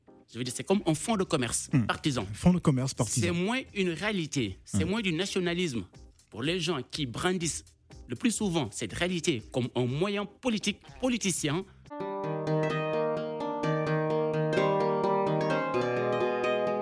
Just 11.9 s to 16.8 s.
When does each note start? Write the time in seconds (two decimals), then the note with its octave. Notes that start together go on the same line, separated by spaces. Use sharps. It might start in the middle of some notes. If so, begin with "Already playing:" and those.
Already playing: D4
12.00 G3
12.24 D#3
12.47 D#3
12.63 E5
12.70 D#3 D#5
12.93 A#3
13.17 A#3
13.40 D4
13.63 D#3 D5
13.87 D#3
14.10 A#3
14.34 D#3
14.53 G3 C5 C#5
14.80 A#3
15.04 G3
15.27 D#3
15.41 C#5
15.50 C#4 C5
15.74 B2
15.81 D5
15.97 G#3
16.12 D#5
16.20 B2
16.44 G#3 D#5
16.67 G#3